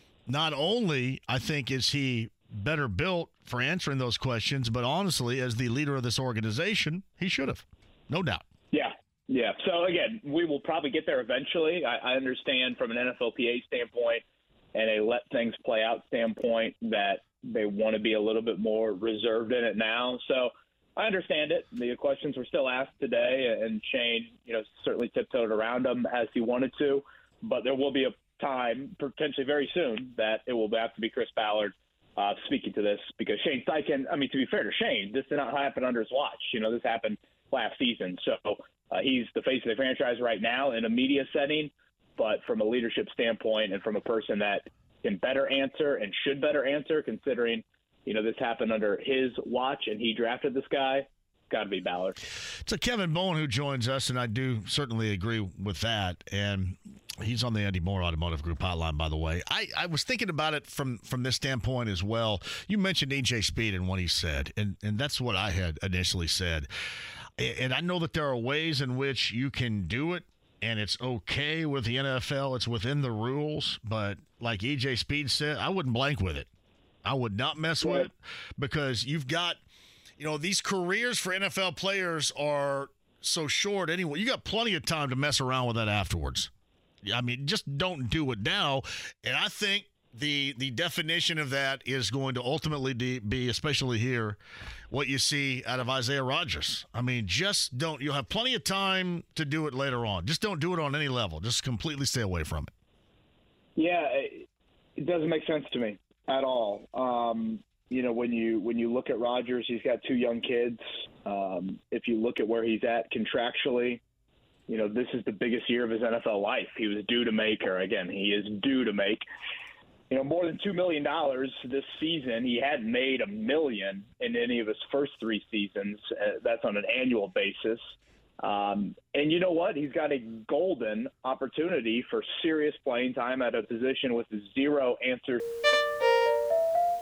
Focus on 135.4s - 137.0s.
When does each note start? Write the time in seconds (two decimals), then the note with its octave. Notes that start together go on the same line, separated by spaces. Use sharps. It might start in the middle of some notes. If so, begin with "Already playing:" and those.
Already playing: A#4
135.64 D5
136.00 A#4 C5
136.26 D5
136.50 E5
136.75 F5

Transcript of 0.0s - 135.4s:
not only I think is he better built for answering those questions, but honestly, as the leader of this organization, he should have, no doubt. Yeah. So again, we will probably get there eventually. I, I understand from an NFLPA standpoint and a let things play out standpoint that they want to be a little bit more reserved in it now. So I understand it. The questions were still asked today, and Shane, you know, certainly tiptoed around them as he wanted to. But there will be a time, potentially very soon, that it will have to be Chris Ballard uh, speaking to this because Shane Steichen. I mean, to be fair to Shane, this did not happen under his watch. You know, this happened last season, so uh, he's the face of the franchise right now in a media setting. But from a leadership standpoint, and from a person that can better answer and should better answer, considering you know this happened under his watch and he drafted this guy. Got to be Ballard. It's a Kevin Bowen who joins us, and I do certainly agree with that. And he's on the Andy Mohr Automotive Group hotline, by the way. I, I was thinking about it from from this standpoint as well. You mentioned EJ Speed and what he said, and and that's what I had initially said. And I know that there are ways in which you can do it and it's okay with the NFL. It's within the rules, but like EJ Speed said, I wouldn't blank with it. I would not mess with it because you've got, you know, these careers for NFL players are so short anyway. You got plenty of time to mess around with that afterwards. I mean, just don't do it now. And I think the the definition of that is going to ultimately be, especially here, what you see out of Isaiah Rodgers. I mean, just don't. You'll have plenty of time to do it later on. Just don't do it on any level. Just completely stay away from it. Yeah, it doesn't make sense to me at all. Um, you know, when you when you look at Rodgers, he's got two young kids. Um, if you look at where he's at contractually, you know, this is the biggest year of his NFL life. He was due to make, or again, he is due to make you know, more than two million dollars this season. He hadn't made a million in any of his first three seasons. Uh, that's on an annual basis. Um, and you know what? He's got a golden opportunity for serious playing time at a position with zero answer